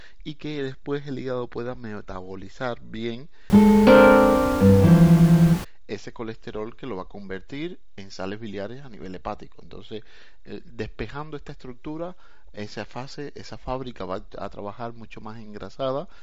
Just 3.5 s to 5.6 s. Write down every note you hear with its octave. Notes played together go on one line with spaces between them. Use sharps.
G#3 A4
C4 D4 A#4
G2
E3 F3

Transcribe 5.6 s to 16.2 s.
ese colesterol que lo va a convertir en sales biliares a nivel hepático. Entonces, eh, despejando esta estructura, esa fase, esa fábrica va a trabajar mucho más engrasada,